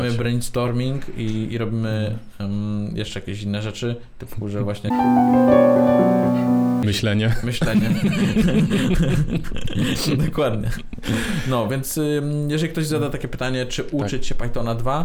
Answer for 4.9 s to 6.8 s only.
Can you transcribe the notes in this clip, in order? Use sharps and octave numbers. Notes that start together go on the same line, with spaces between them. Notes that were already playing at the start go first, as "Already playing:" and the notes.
Already playing: B3 A5
G5
B2
F#5
B3
C5
D5
B2 C#5
B2
D5
F#3
B2
B3